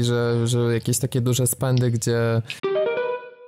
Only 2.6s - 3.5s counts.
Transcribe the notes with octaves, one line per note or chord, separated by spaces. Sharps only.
G4
D#5
A#4
B4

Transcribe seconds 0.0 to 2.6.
że, że jakieś takie duże spędy, gdzie,